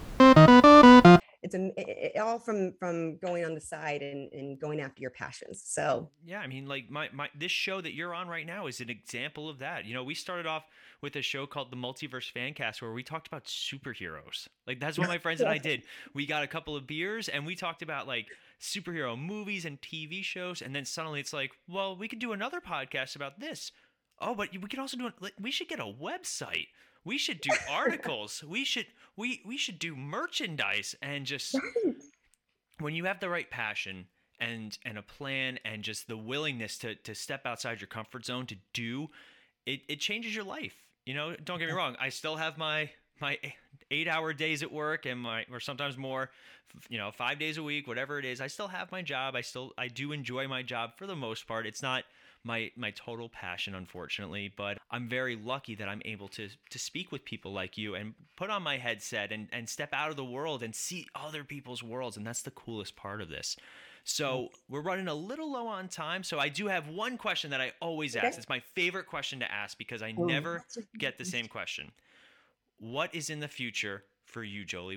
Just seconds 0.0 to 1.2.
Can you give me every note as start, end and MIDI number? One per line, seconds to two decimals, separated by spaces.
0.20 0.32 60
0.36 0.46 51
0.48 0.60 59
0.64 0.81 62
0.83 0.99 59
1.05 1.15 53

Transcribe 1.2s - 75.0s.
it's a, it, all from from going on the side and, and going after your passions so yeah i mean like my, my this show that you're on right now is an example of that you know we started off with a show called the multiverse fancast where we talked about superheroes like that's what my friends and i did we got a couple of beers and we talked about like superhero movies and tv shows and then suddenly it's like well we could do another podcast about this oh but we could also do it we should get a website we should do articles. we should we we should do merchandise and just when you have the right passion and and a plan and just the willingness to to step outside your comfort zone to do it it changes your life. You know, don't get me wrong. I still have my my eight hour days at work and my or sometimes more you know five days a week whatever it is i still have my job. I still i do enjoy my job for the most part. It's not my my total passion unfortunately but i'm very lucky that i'm able to to speak with people like you and put on my headset and and step out of the world and see other people's worlds and that's the coolest part of this. So we're running a little low on time so i do have one question that i always ask. It's my favorite question to ask because i never get the same question what is in the future for you, Jolie?